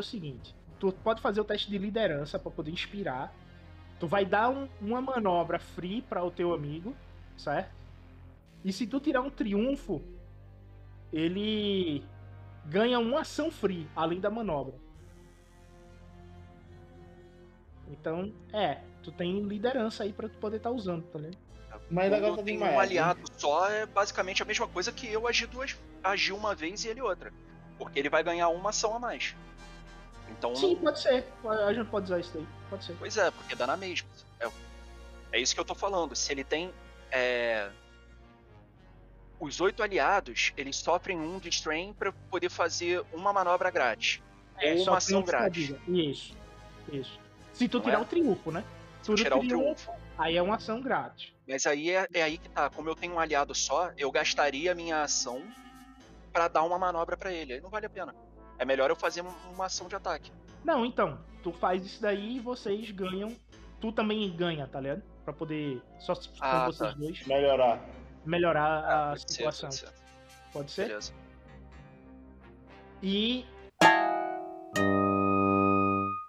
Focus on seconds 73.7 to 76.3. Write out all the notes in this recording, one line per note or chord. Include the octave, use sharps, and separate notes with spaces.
E4 F#4 D#5 F5 F#5 G#5 A5
G2 D#5 D#6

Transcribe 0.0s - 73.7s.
o seguinte: tu pode fazer o teste de liderança pra poder inspirar. Tu vai dar um- uma manobra free para o teu amigo, certo? E se tu tirar um triunfo, ele ganha uma ação free além da manobra. Então, é, tu tem liderança aí pra tu poder estar usando, tá ligado? Mas Quando agora eu tá tenho um aliado só, é basicamente a mesma coisa que eu agir duas. agir uma vez e ele outra. Porque ele vai ganhar uma ação a mais. Então Sim, pode ser. A gente pode usar isso daí. Pode ser. Pois é, porque dá na mesma. É, é isso que eu tô falando. Se ele tem. é, Os oito aliados, eles sofrem um de strain pra poder fazer uma manobra grátis. É, Ou uma tem um ação grátis. Isso. Isso. Se tu Não tirar é? o triunfo, né? Se eu tirar o triunfo. Aí é uma ação grátis. Mas aí é, é aí que tá. Como eu tenho um aliado só, eu gastaria a minha ação pra dar uma manobra pra ele. Aí não vale a pena. É melhor eu fazer um- uma ação de ataque. Não, então, tu faz isso daí e vocês ganham. Tu também ganha, tá ligado? Pra poder. Só com Ah, vocês tá. dois Melhorar. melhorar a pode ser, situação. pode ser. Pode ser? Beleza. E